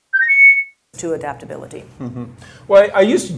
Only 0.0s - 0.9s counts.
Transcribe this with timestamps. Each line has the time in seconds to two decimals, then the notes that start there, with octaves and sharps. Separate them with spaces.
0.13 G6
0.21 A#6
0.28 C#7